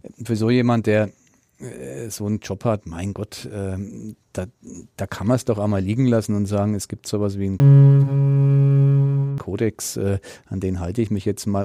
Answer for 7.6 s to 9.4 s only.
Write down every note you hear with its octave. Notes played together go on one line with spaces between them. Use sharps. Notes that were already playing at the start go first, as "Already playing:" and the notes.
Already playing: C#3
C#3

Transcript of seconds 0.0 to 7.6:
für so jemand, der äh, so einen Job hat, mein Gott, äh, da, da kann man es doch einmal liegen lassen und sagen, es gibt sowas wie einen